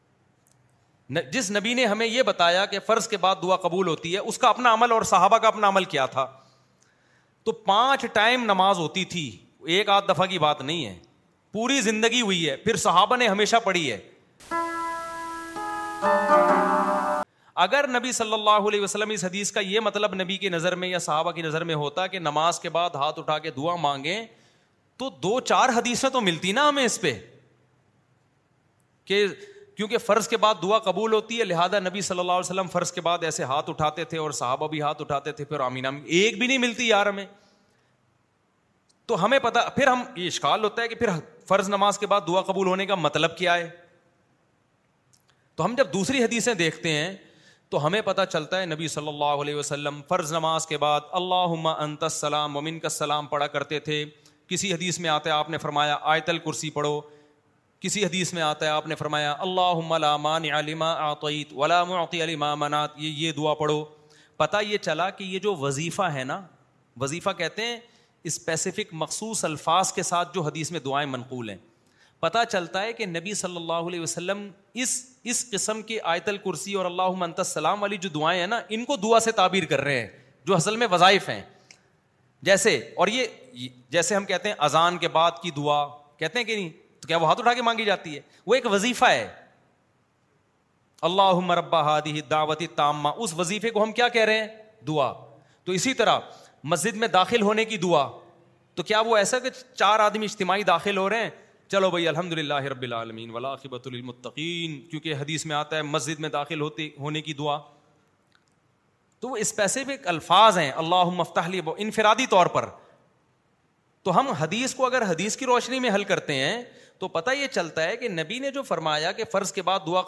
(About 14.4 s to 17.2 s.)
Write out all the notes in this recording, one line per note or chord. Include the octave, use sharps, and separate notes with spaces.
E4
G#4
G3 G#3 A5
F3 G3 D4
F#3 G3 C4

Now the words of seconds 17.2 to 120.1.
اگر نبی صلی اللہ علیہ وسلم اس حدیث کا یہ مطلب نبی کی نظر میں یا صحابہ کی نظر میں ہوتا کہ نماز کے بعد ہاتھ اٹھا کے دعا مانگیں تو دو چار حدیثیں تو ملتی نا ہمیں اس پہ کہ کیونکہ فرض کے بعد دعا قبول ہوتی ہے لہٰذا نبی صلی اللہ علیہ وسلم فرض کے بعد ایسے ہاتھ اٹھاتے تھے اور صحابہ بھی ہاتھ اٹھاتے تھے پھر آمینہ ایک بھی نہیں ملتی یار ہمیں تو ہمیں پتا پھر ہم یہ اشکال ہوتا ہے کہ پھر فرض نماز کے بعد دعا قبول ہونے کا مطلب کیا ہے تو ہم جب دوسری حدیثیں دیکھتے ہیں تو ہمیں پتہ چلتا ہے نبی صلی اللہ علیہ وسلم فرض نماز کے بعد اللہ انت السلام مومن کا سلام پڑھا کرتے تھے کسی حدیث میں آتا ہے آپ نے فرمایا آیت الکرسی پڑھو کسی حدیث میں آتا ہے آپ نے فرمایا اللہ لامان علما ولا معطی علی منات یہ دعا پڑھو پتہ یہ چلا کہ یہ جو وظیفہ ہے نا وظیفہ کہتے ہیں اسپیسیفک مخصوص الفاظ کے ساتھ جو حدیث میں دعائیں منقول ہیں پتہ چلتا ہے کہ نبی صلی اللہ علیہ وسلم اس اس قسم کی آیت الکرسی اور اللہ منت السلام والی جو دعائیں ہیں نا ان کو دعا سے تعبیر کر رہے ہیں جو اصل میں وظائف ہیں جیسے اور یہ جیسے ہم کہتے ہیں اذان کے بعد کی دعا کہتے ہیں کہ نہیں تو کیا وہ ہاتھ اٹھا کے مانگی جاتی ہے وہ ایک وظیفہ ہے اللہ مربع ہادی دعوت تامہ اس وظیفے کو ہم کیا کہہ رہے ہیں دعا تو اسی طرح مسجد میں داخل ہونے کی دعا تو کیا وہ ایسا کہ چار آدمی اجتماعی داخل ہو رہے ہیں چلو بھائی الحمد للہ رب العالمین ولاقبۃ المطقین کیونکہ حدیث میں آتا ہے مسجد میں داخل ہوتی ہونے کی دعا تو وہ اسپیسیفک الفاظ ہیں اللہ مفت انفرادی طور پر تو ہم حدیث کو اگر حدیث کی روشنی میں حل کرتے ہیں تو پتہ یہ چلتا ہے کہ نبی نے جو فرمایا کہ فرض کے بعد دعا